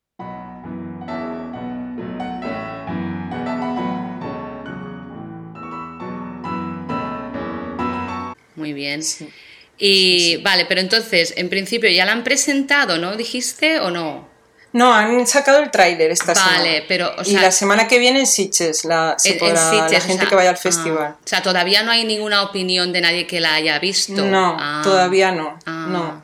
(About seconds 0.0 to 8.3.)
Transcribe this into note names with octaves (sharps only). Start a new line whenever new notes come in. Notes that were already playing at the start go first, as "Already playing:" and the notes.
B1 B2 F#3 F#5 B5
F#2 E3 B3
F#5
E1 E2 E3 C#4 E5 A5
B1 B2 B3 F#5
B1 B2 F#3 A3
F#5
A1 A2 A3 C#4 E5
F#2 E3 B3
E1 E2 B2 B3 F#5
E5 A5
F#5 B5
A1 A2 F#3 B3 F#5 B5
C#2 B2 A3 C#4 A5 C#6
E2 C#3 F#3 C#6 F#6
A1 A2 E3
E2 E3 B3 E6
C#6
B5 E6
E2 B2 F#3 B3 A5 C#6
F#2 E3 B3 B5 E6
C#2 B2 A3 C#4 B5 E6
F#1 E2 E3 C#4
F#2 F#3 B3 B5 E6
B5 E6
A5 C#6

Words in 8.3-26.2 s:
muy bien. Y vale, pero entonces, en principio ya la han presentado, ¿no? ¿Dijiste o no? No, han sacado el tráiler esta semana. Vale, pero. y la semana que viene en Sitges, la, la gente que vaya al ah, festival. o sea, todavía no hay ninguna opinión de nadie que la haya visto. No, ah. todavía no, ah. no.